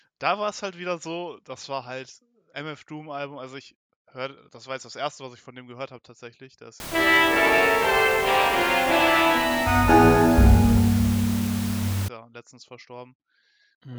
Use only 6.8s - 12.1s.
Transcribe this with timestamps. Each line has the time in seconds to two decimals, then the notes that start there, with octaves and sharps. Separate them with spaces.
6.92 G3 B3 D4 E4
7.31 B2 F#3 A3 C#4 A4 A#4
7.82 D3 A3 G4 A4 C5
8.22 G#2 D3 G3 A#3 C4
8.52 F#3 C4 F4
8.87 E3 B3 D4 E4
9.35 B3 A#5
9.67 G1 F#2 F#5 D#6
9.88 E2 G#2 F#5 G#5 A5 D#6 F6
10.37 G2 A#3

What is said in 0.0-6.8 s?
da war es halt wieder so, das war halt MF Doom Album, also ich hörte, das war jetzt das erste, was ich von dem gehört habe tatsächlich, der ist